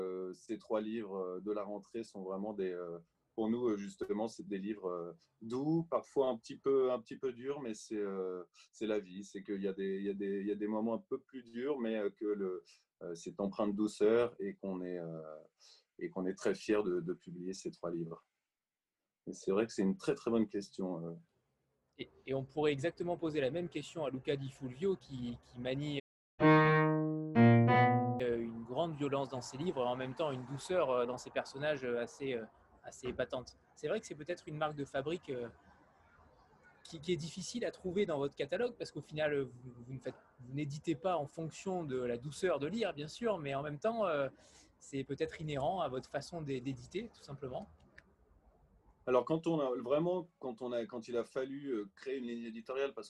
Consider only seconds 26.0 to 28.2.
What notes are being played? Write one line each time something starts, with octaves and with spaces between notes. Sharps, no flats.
D#3 D#4
A#2 A#3
B2 B3